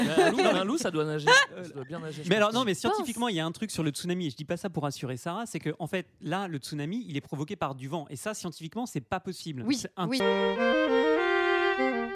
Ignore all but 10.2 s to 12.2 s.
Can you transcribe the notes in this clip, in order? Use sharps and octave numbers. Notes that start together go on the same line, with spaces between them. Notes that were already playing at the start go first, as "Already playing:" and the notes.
Already playing: G3 A#4
A#3 C5
D#4
C4 A#4
D#4
F4 G4
C4
A#3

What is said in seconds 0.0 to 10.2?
un, loup, un loup, ça doit nager. Ça doit bien nager. Mais alors non, mais scientifiquement, il y a un truc sur le tsunami et je dis pas ça pour rassurer Sarah, c'est que en fait là, le tsunami, il est provoqué par du vent et ça, scientifiquement, c'est pas possible. Oui, un oui.